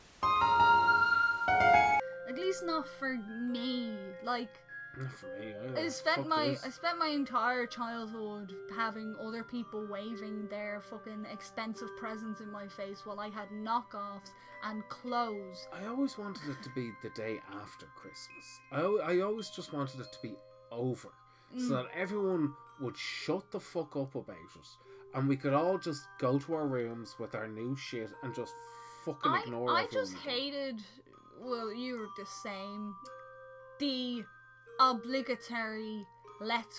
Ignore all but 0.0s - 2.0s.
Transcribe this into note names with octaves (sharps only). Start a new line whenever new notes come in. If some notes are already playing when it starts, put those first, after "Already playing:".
C6 D#6
A#5 F6
A#5
F#5
F5
G#5 C#7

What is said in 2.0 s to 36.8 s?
At least not for me. Like Not for me. I, I spent my this. I spent my entire childhood having other people waving their fucking expensive presents in my face while I had knockoffs and clothes. I always wanted it to be the day after Christmas. I, I always just wanted it to be over. Mm. So that everyone would shut the fuck up about it. And we could all just go to our rooms with our new shit and just fucking I, ignore I everyone. just hated well, you're the same. The obligatory let's